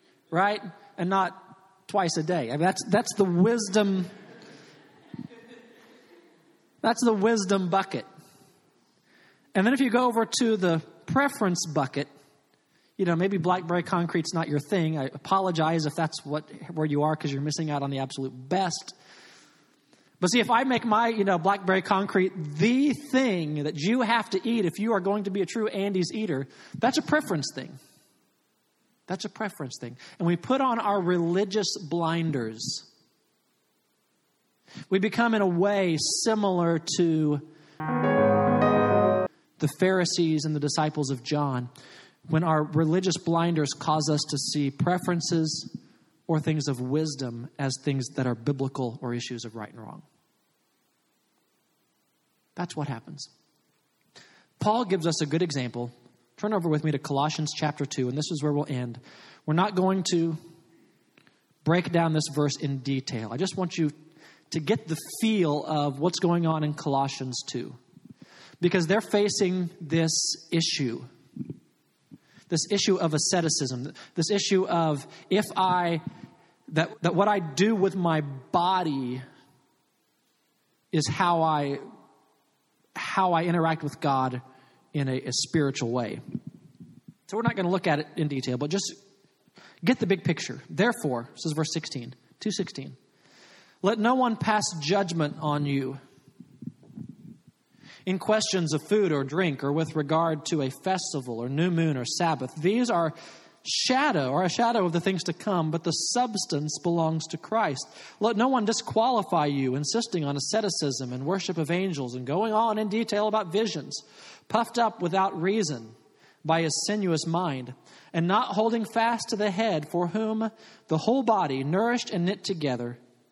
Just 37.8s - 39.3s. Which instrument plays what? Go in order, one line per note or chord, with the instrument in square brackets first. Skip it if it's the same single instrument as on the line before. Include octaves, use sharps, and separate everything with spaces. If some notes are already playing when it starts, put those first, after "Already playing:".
Already playing: [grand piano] D#3
B3
G#3 C#5
G#2
D#3
B3
G#3 D#5
G#2
F#3